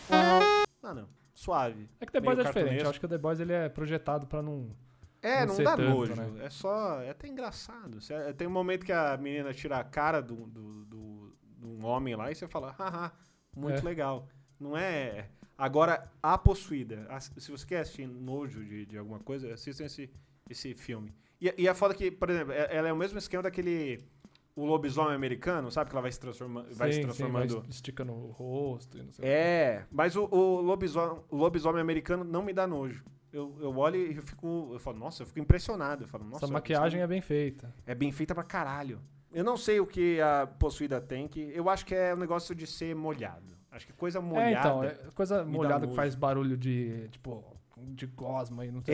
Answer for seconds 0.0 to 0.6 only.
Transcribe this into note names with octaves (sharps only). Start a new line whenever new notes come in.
F#3 D#4
F4
F#4
G#4